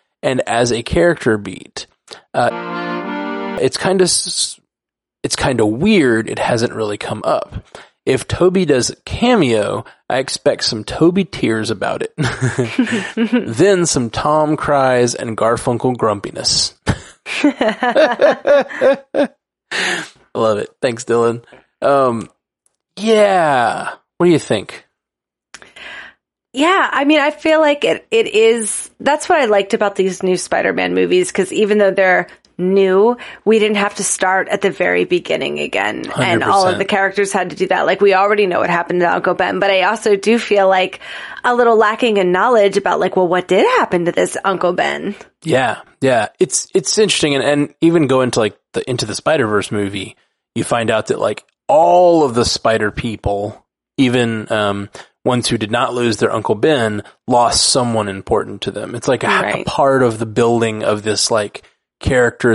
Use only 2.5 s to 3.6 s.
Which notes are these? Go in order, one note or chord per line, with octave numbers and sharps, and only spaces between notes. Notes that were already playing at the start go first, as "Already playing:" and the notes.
Already playing: F3 A#3 D4
F4
G3 A#3 D4